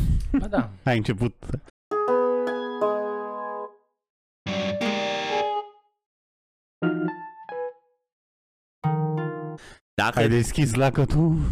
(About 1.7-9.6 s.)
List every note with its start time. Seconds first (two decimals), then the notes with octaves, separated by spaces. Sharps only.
1.91 G#4
2.08 B3
2.47 G#5
2.81 G#3
4.47 G2 F#3 D5
4.81 G#3 A#3 G4 A#4
5.30 G#4
6.82 E3 F3 D#4 F4 F#4 F6
7.08 A5
7.49 B4 G#5
8.84 D#3
9.17 F4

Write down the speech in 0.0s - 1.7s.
Ba da. Ai început,